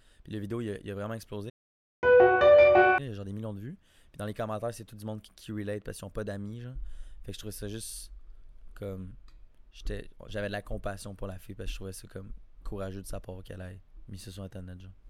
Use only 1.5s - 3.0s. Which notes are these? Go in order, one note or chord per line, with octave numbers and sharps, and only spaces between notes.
B4
F#4
D5
D7
F#4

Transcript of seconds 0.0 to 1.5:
Puis la vidéo, il a, il a vraiment explosé.